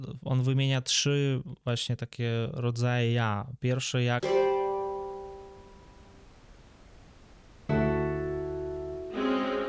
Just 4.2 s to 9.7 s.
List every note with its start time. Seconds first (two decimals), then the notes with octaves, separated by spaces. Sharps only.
4.23 G3 C5 D5
7.69 D2 E4 F#4 A4
9.13 G#3 C4 C#4